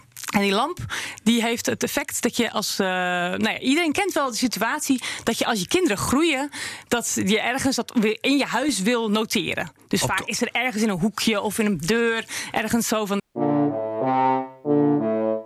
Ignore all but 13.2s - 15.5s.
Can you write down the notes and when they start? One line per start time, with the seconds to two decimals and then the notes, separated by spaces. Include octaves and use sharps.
13.36 A#2 D3
13.68 A2
14.01 C3
14.66 A#2 D3
14.98 A2